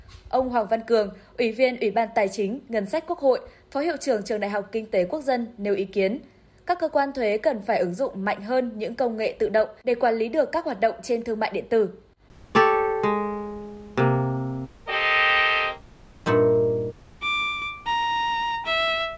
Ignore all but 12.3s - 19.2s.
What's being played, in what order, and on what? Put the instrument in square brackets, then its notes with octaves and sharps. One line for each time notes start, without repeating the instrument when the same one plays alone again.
[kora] G4 A4 C#5 D5
G#3
C3 A#3
[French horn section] A#3 C4 G4 A4 D#5
[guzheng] G2 A#2 D#4 E5 F#5
[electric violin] D6
A#5
E5